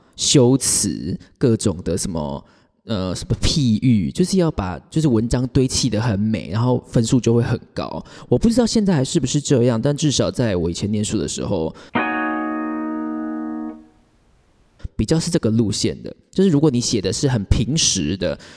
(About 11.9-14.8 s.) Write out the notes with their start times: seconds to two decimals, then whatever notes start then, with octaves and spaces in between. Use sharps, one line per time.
11.95 A#3 D#4 F#4 A#4 C#5 G#5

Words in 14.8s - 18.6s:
比较是这个路线的。就是如果你写的是很平实的，